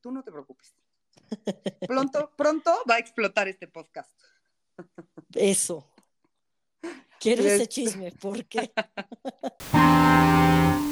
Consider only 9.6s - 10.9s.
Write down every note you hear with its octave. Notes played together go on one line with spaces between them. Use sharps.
E2 C3 D4 A#5 C6